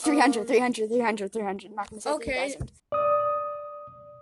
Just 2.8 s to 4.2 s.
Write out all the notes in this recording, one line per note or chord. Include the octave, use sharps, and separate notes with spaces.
D5 D#6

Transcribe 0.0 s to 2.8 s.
300, 300, 300, 300. Not gonna say Okay. 3,000.